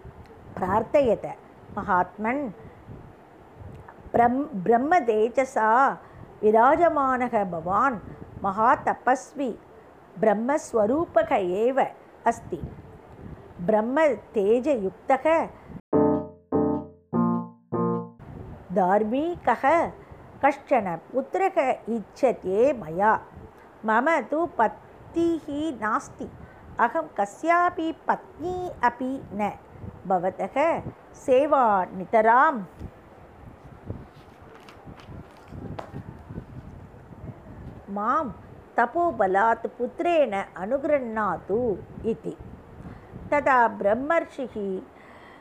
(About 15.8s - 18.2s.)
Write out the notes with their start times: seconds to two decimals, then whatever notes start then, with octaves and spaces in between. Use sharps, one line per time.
15.93 F2 D3 A3
16.52 F2 D3 A3
17.12 A#2 F3 A#3
17.72 A#2 F3 A#3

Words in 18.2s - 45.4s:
धार्मिकः कश्चन पुत्रः इच्छते मया मम तु पत्तिः नास्ति अहं कस्यापि पत्नी अपि न भवतः सेवा नितरां मां तपोबलात् पुत्रेण अनुगृह्णातु इति तदा ब्रह्मर्षिः